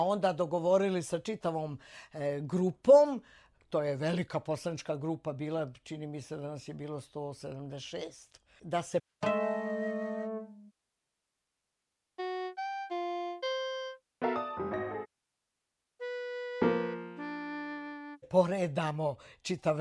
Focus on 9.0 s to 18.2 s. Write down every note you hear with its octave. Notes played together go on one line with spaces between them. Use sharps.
G#3 A3 D#5 E5
F#4
G5
F4
C5
B3 F#4 A4 A#4 E5 F5
D5 A5 D#6
F1 G3
G#1 F#4 D#5 A#6
G#4 A4
B4
F3 A#3
D4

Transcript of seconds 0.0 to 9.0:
onda dogovorili sa čitavom e, grupom, to je velika poslanička grupa bila, čini mi se da nas je bilo 176, da se